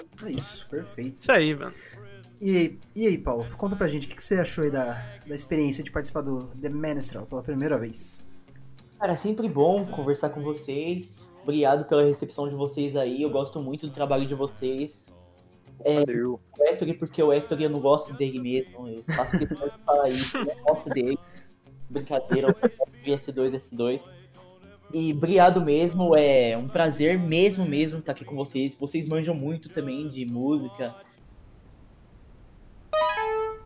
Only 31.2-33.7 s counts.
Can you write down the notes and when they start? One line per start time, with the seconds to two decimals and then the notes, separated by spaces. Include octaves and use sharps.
32.93 D#5
33.01 B5
33.09 G#5
33.17 A4